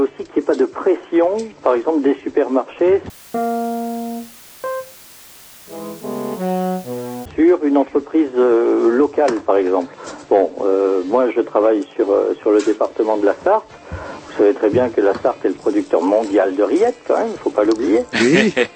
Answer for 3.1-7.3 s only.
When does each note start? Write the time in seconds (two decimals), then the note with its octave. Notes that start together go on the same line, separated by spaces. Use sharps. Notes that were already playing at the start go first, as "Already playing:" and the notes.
3.34 A#3
4.64 C5
5.69 G#2 E3 G#3
6.02 C#3 G#3 A3 B3 G4
6.37 F#3
6.85 B2